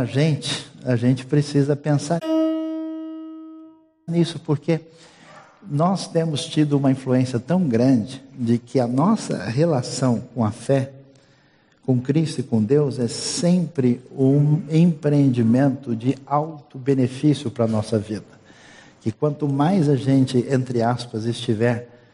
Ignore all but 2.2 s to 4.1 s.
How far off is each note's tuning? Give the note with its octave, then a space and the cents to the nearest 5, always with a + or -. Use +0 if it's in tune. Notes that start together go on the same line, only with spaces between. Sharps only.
D#4 +40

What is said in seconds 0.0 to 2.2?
a gente, a gente precisa pensar